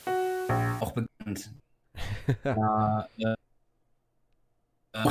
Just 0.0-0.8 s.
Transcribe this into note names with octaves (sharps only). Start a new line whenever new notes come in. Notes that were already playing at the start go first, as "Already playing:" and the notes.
F#4
A#1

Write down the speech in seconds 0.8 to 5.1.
auch bekannt. ja, äh, auch